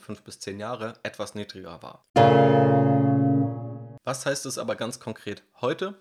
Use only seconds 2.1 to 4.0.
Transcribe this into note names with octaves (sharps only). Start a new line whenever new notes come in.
A#2 C#3 A3 F4